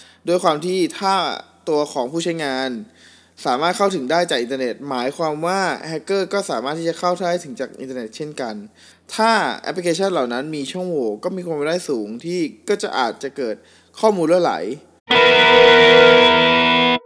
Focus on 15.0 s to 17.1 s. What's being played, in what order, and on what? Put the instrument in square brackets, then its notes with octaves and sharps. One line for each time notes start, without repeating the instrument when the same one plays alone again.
[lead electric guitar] B3 E4 [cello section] A#4 B4